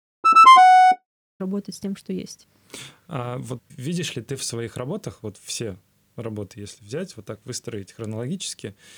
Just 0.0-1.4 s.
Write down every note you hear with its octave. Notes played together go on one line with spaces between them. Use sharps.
E6
E6
C6
F#5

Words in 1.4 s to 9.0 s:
работать с тем, что есть. А вот видишь ли ты в своих работах, вот все работы, если взять, вот так выстроить хронологически,